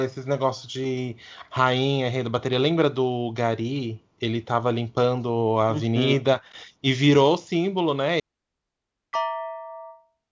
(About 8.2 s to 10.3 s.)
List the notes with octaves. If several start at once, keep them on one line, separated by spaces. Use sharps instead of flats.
E5 A#5 D6 B6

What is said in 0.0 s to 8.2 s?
esses negócios de rainha, rei da bateria. Lembra do Gari? Ele tava limpando a avenida e virou símbolo, né?